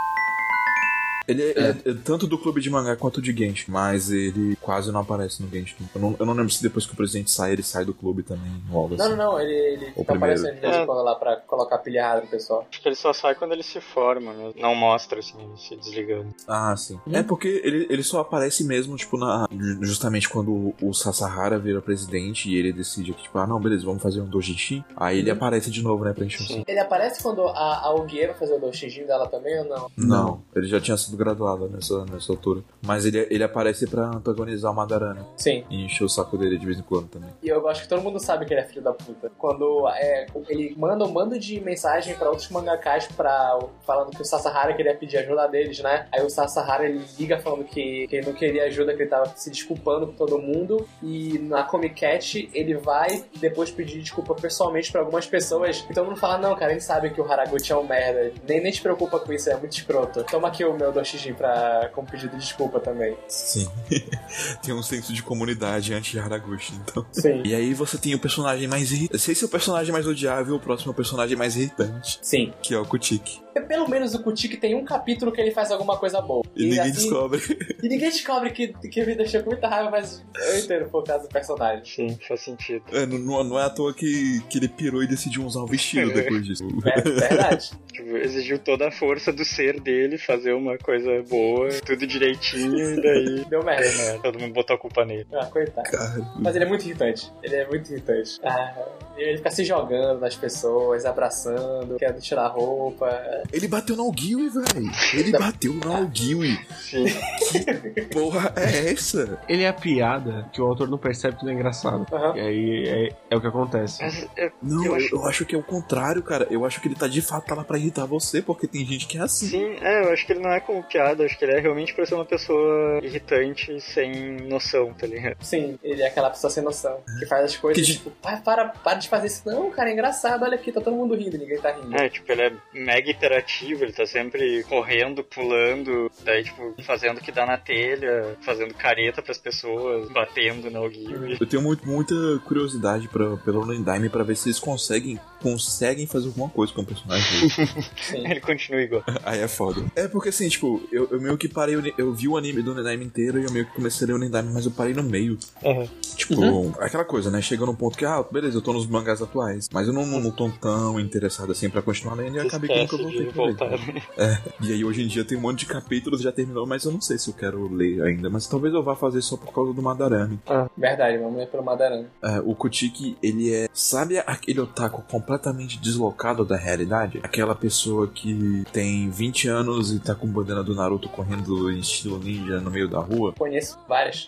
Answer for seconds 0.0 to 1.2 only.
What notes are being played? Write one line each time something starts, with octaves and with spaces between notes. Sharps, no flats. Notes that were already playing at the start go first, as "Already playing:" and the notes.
Already playing: A5 C6 G6
B6
B6
C7
B5 F#6 C7
A6
D7
E7